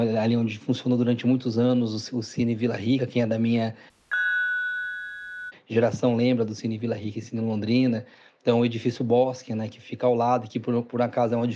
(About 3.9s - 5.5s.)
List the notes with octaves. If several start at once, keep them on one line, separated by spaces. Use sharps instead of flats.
F#6 G#6